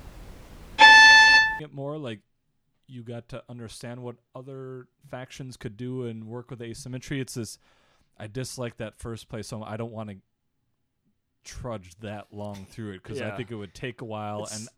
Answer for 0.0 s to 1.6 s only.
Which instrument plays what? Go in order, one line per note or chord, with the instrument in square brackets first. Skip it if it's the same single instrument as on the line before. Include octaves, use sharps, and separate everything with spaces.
[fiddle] A5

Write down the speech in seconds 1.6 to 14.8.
it more like you got to understand what other factions could do and work with asymmetry. It's this I dislike that first play, so I don't want to trudge that long through it because I think it would take a while, It's- and